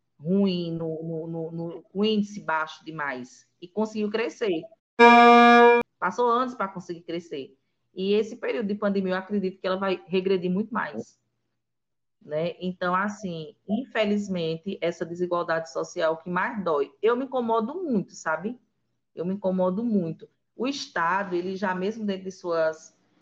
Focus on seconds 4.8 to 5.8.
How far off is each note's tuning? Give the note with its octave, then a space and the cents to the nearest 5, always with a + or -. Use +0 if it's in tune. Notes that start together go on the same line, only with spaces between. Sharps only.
A#3 +35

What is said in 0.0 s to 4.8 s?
ruim, no, no, no, no, índice baixo demais, e conseguiu crescer.